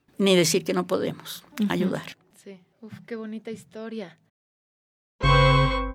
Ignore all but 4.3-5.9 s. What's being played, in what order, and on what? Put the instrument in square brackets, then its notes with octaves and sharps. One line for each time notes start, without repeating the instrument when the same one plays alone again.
[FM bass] G1 [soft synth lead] C#3 [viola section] C4 B4 C5 [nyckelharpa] C#6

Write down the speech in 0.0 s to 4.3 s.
ni decir que no podemos ayudar. Sí, Uf, qué bonita historia.